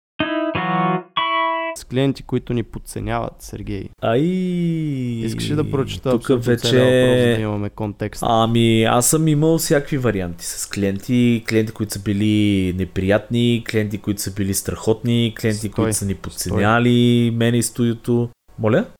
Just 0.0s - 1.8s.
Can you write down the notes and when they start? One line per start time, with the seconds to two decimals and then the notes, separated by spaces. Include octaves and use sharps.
0.20 D#4 E4
0.55 E3 F#3 F4 F#4
1.17 E4 B5 C#6